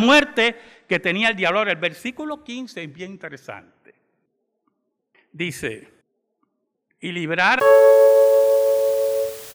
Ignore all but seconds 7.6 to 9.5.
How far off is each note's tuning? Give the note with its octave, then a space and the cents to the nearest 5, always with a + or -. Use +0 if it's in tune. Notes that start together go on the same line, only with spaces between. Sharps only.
A4 +0 C#5 +0